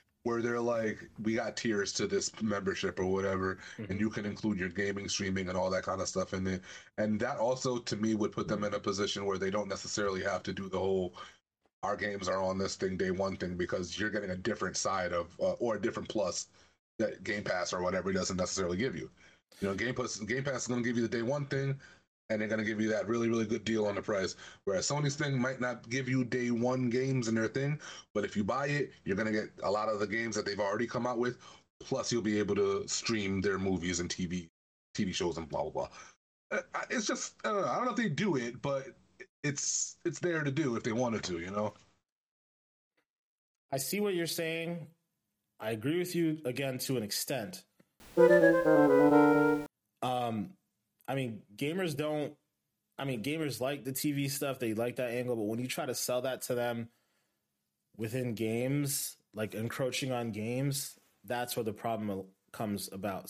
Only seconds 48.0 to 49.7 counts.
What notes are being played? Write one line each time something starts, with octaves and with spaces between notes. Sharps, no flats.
F3 B4
F3 D5
E3 C#5
C5
D#3 C5
D3
C#3 B4
D3
D3 A#4
D3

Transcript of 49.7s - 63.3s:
Um, I mean, gamers don't. I mean, gamers like the TV stuff; they like that angle. But when you try to sell that to them within games, like encroaching on games, that's where the problem comes about.